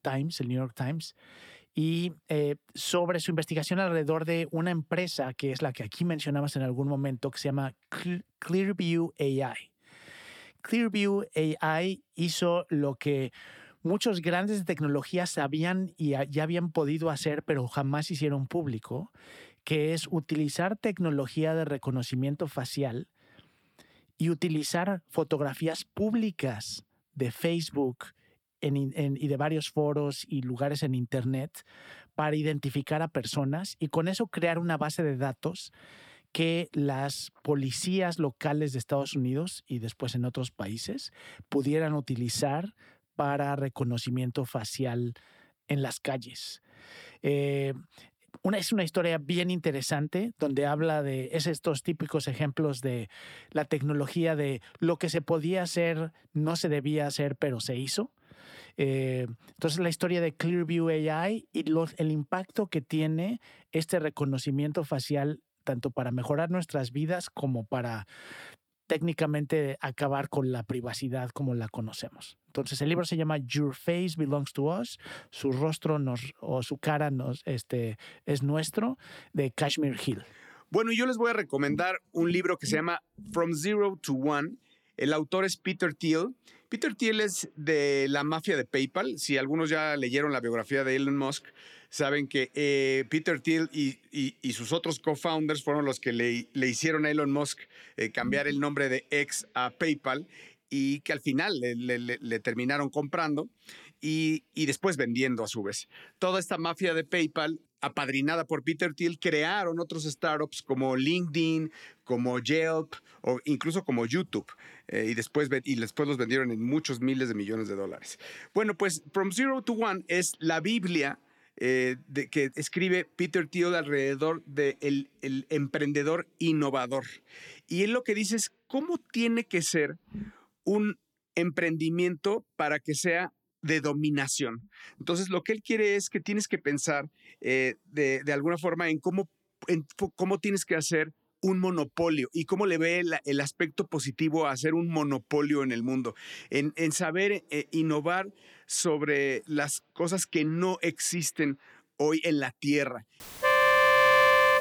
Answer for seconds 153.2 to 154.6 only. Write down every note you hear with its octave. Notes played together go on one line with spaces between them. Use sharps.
C5 D5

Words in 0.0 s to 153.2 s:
Times, el New York Times, y eh, sobre su investigación alrededor de una empresa que es la que aquí mencionamos en algún momento, que se llama Clearview AI. Clearview AI hizo lo que muchos grandes de tecnología sabían y ya habían podido hacer, pero jamás hicieron público, que es utilizar tecnología de reconocimiento facial y utilizar fotografías públicas de Facebook, y de varios foros y lugares en Internet para identificar a personas y con eso crear una base de datos que las policías locales de Estados Unidos y después en otros países pudieran utilizar para reconocimiento facial en las calles. Eh, una, es una historia bien interesante donde habla de es estos típicos ejemplos de la tecnología de lo que se podía hacer, no se debía hacer, pero se hizo. Eh, entonces la historia de Clearview AI y el impacto que tiene este reconocimiento facial tanto para mejorar nuestras vidas como para técnicamente acabar con la privacidad como la conocemos. Entonces el libro se llama Your Face Belongs to Us, su rostro nos, o su cara nos, este, es nuestro, de Kashmir Hill. Bueno, yo les voy a recomendar un libro que se llama From Zero to One. El autor es Peter Thiel. Peter Thiel es de la mafia de PayPal. Si algunos ya leyeron la biografía de Elon Musk, saben que eh, Peter Thiel y, sus otros co-founders fueron los que le, hicieron a Elon Musk eh, cambiar el nombre de X a PayPal y que al final le, terminaron comprando y, después vendiendo a su vez. Toda esta mafia de PayPal, apadrinada por Peter Thiel, crearon otros startups como LinkedIn, como Yelp o incluso como YouTube eh, y, después, y después los vendieron en muchos miles de millones de dólares. Bueno, pues From Zero to One es la Biblia eh, de, que escribe Peter Thiel alrededor del el emprendedor innovador. Y él lo que dice es cómo tiene que ser un emprendimiento para que sea de dominación. Entonces, lo que él quiere es que tienes que pensar eh, de, alguna forma en cómo, cómo tienes que hacer un monopolio y cómo le ve el, aspecto positivo a hacer un monopolio en el mundo, en, saber eh, innovar sobre las cosas que no existen hoy en la Tierra